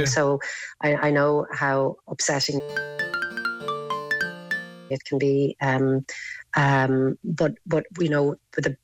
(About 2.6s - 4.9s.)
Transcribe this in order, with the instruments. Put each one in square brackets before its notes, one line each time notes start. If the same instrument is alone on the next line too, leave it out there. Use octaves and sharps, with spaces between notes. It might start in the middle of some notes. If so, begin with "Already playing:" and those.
Already playing: [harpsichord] D3
D4
[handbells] G6
[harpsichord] F3 [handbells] A6
[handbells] F6
G6
[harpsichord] A#3
[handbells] G6
F6
[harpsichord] D3
[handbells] D6
[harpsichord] D4 [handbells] C6
[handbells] A6
[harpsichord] F3 [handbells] G6
[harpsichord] A#3 [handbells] A6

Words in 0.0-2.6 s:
so I, I, know how upsetting